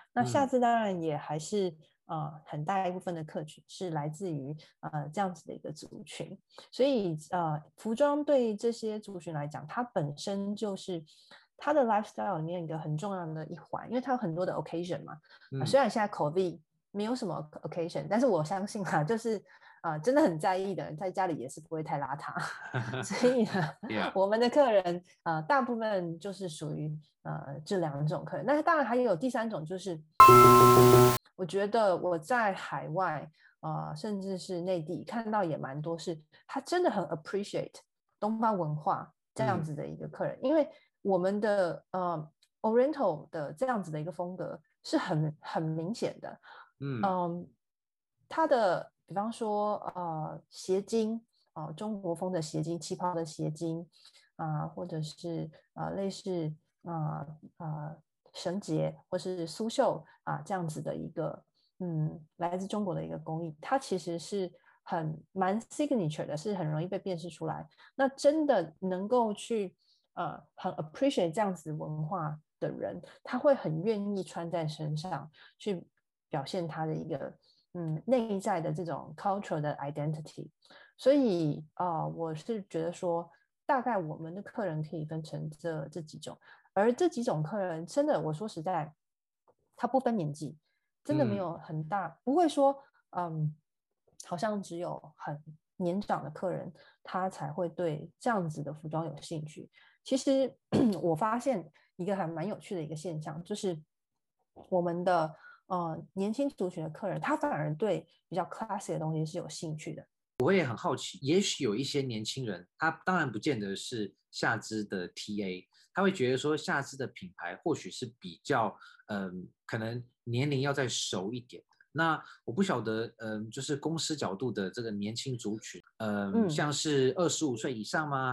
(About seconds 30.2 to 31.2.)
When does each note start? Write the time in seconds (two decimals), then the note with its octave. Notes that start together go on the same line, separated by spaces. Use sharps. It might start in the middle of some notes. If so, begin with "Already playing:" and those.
Already playing: C6 E6
30.28 B2
30.44 B2
30.60 B2
30.77 B2
30.93 B2